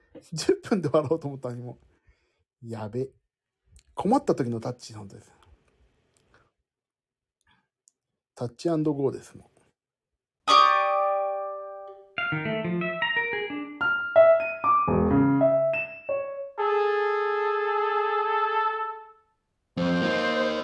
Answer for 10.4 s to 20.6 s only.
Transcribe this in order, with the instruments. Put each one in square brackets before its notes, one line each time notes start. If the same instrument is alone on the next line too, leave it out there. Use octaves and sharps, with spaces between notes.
[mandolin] G4 D5 C#6 D#6
[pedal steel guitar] F5
D#3
A3
F3
E5
A#5
A#4
G#4
D4
[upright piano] F6
E5
D#7
D6
E1
C#3
E5
E7
C#5
[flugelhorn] G#4 [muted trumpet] A4
[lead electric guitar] F2 [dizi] C5
[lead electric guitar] A#3 D#4